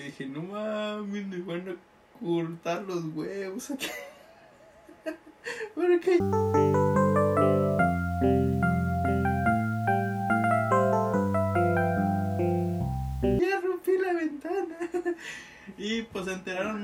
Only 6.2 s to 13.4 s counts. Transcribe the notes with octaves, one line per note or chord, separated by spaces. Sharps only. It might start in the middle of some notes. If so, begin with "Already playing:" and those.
Already playing: G2 G4
A4
D3 G3 A4
B4
G2 C5
D5
D3 G3 E5
F2 F5
C3 G3
F2 F5
C3 G3 F5
G5
A2 F5
G3 G5
A2 F5
F5
E5
G3 C5
A4
G2 B4
E5
F3 F5
G5
G2
F3
C2
B2 G3